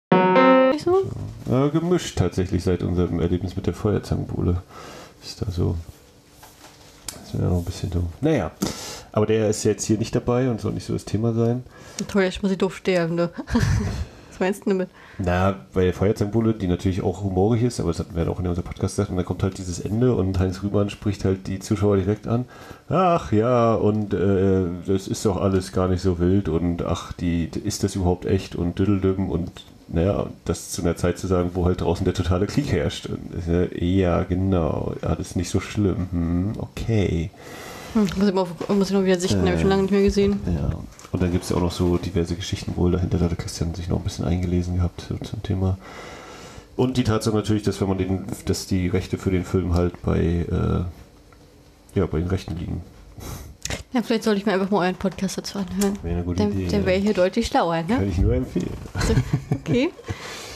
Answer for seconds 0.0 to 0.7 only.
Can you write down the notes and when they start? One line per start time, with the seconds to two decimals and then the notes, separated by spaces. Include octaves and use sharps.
0.12 F#3
0.36 C4